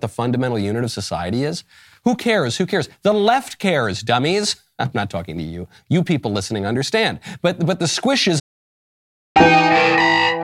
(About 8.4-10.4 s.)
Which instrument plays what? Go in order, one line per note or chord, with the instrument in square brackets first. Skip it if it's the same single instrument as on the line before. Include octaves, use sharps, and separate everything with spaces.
[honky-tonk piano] E3 G5 [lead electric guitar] D#4
[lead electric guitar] E4 A#4
A#5 B5